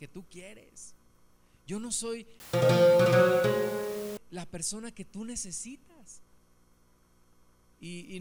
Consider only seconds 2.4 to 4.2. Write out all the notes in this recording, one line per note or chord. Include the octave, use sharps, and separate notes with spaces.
F3
D#3
F3
F#3
F3
F#3
G#3